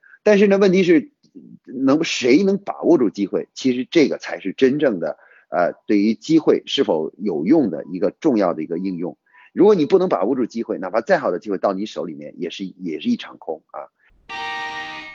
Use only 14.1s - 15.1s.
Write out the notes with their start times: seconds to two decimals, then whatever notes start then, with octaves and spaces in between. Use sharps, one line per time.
14.30 D#4 G4 A#4 G5 D6 A#6